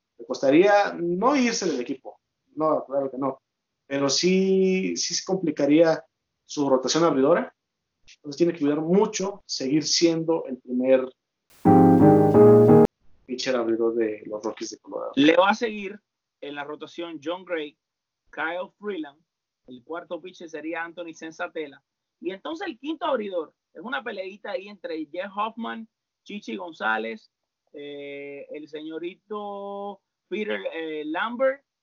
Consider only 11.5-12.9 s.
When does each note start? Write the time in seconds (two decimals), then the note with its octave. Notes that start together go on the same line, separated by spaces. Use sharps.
11.65 G#2 F3 C4 G4
12.00 G#2 D#3 G#3 D4 G4
12.34 A#2 G#3 D#4 G#4
12.68 D#3 A#3 D#4 G#4